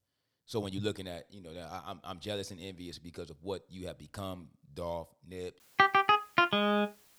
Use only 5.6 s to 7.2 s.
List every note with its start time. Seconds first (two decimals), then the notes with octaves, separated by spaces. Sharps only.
5.80 G4
5.95 G4
6.09 G#4
6.38 F4
6.53 G#3